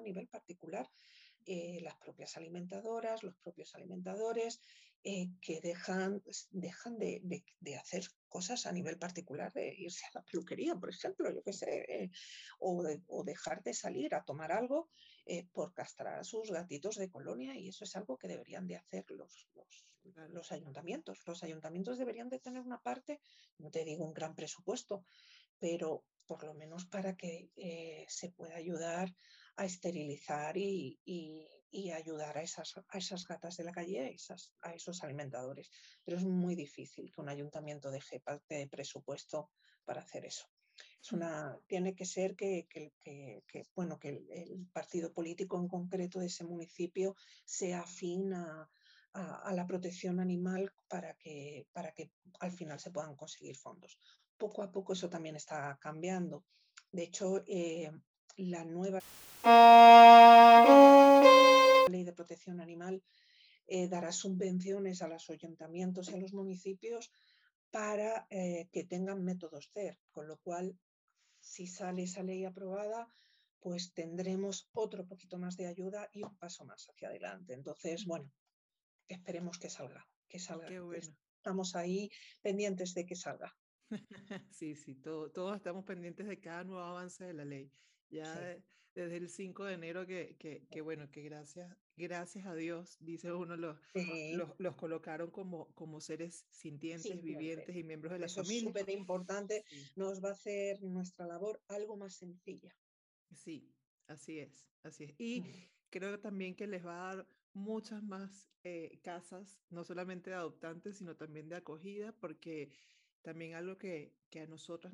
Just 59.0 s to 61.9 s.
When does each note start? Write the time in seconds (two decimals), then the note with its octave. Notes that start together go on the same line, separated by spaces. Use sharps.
59.44 A#3
60.64 C#4
61.23 C5